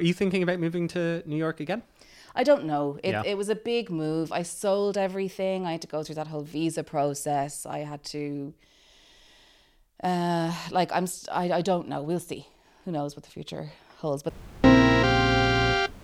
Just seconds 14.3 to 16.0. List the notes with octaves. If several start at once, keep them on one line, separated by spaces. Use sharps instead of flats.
A#1 A#2 C#3 C4 E4 A#4
G4 F5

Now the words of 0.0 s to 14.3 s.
you thinking about moving to New York again? I don't know. It Yeah. it was a big move. I sold everything. I had to go through that whole visa process. I had to, uh, like I'm. st- I I don't know. We'll see. Who knows what the future holds? But